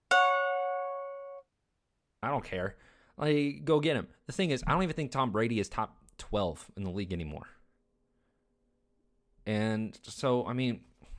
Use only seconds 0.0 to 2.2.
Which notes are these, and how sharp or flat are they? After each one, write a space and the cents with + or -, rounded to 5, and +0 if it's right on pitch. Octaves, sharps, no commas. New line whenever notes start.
C#5 +0 F#5 -25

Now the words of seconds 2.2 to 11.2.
I don't care. Like go get him. The thing is, I don't even think Tom Brady is top 12 in the league anymore. And so, I mean,